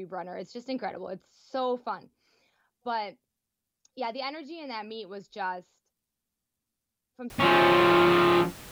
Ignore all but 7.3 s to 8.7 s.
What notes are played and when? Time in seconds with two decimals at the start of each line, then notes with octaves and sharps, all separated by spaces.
7.39 F3 C#4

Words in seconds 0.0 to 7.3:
Brunner. It's just incredible. It's so fun. But yeah, the energy in that meet was just from